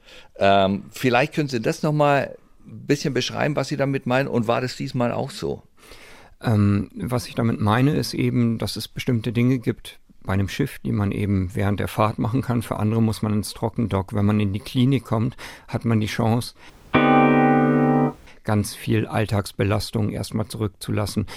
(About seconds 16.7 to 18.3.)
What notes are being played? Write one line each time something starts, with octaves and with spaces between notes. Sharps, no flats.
D3 B3 C4 D#4 G4